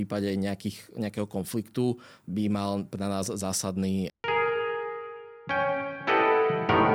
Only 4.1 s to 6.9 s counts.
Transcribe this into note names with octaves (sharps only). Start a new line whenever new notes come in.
G#4 A#4
C#4 G5
E4 G4 A4 B4 D#5 F#5
A2 D#3 B3 G4 A#4 F#5